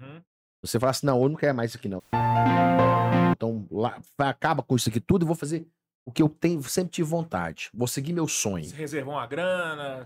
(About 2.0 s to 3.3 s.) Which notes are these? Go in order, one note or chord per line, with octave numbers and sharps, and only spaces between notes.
A#2 A5
F5
F3 C4
F5
A#2 C5
F3 C4